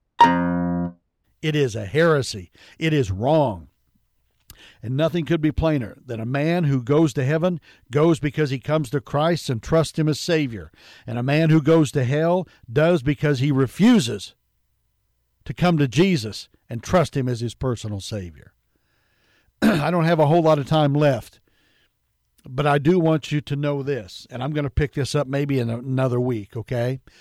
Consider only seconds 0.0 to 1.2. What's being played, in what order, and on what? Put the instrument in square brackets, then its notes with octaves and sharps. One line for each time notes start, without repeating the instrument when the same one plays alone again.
[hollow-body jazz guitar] F2 A#5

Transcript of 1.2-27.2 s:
It is a heresy, it is wrong. And nothing could be plainer than a man who goes to heaven goes because he comes to Christ and trusts him as Savior. And a man who goes to hell does because he refuses to come to Jesus and trust him as his personal Savior. I don't have a whole lot of time left, but I do want you to know this, and I'm going to pick this up maybe in another week, okay?